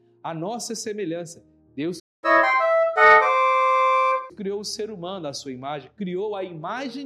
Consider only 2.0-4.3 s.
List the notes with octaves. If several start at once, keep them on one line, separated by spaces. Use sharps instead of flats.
E4 C#5 D#5 E6
G5 C6
E5
A4 D#5 F#5
C5 D6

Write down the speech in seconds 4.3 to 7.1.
criou o ser humano à sua imagem, criou a imagem